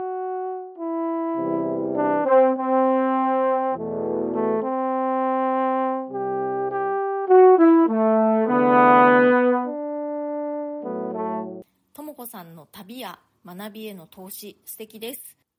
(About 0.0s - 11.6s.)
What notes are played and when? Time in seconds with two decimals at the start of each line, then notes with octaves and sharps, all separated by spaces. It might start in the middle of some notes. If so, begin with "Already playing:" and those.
Already playing: F#4
0.77 E4
1.36 E2 C3 E3 G3
1.95 D4
2.24 C4
2.55 C4
3.73 E2 B2 A3
4.32 A3
4.61 C4
6.09 C2 C3 G3 G4
6.69 G4
7.27 F#4
7.57 E4
7.86 A3
8.46 E2 D3 A3 B3
9.63 D4
10.82 A2 F#3 A3 B3
11.11 A3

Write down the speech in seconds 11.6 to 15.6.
ともこさんの旅や学びへの投資、素敵です。